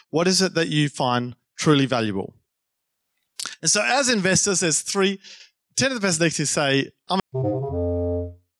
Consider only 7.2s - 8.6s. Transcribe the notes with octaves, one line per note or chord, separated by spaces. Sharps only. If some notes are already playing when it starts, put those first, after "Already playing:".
C3
G#2
C3
C#3
F2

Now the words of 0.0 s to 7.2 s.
What is it that you find truly valuable? And so as investors, there's three, ten of the best next to say, I'm